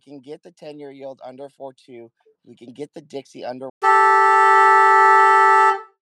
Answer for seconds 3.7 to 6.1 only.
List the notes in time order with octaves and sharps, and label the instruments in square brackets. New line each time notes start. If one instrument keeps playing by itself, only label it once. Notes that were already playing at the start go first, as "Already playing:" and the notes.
[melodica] G4 A4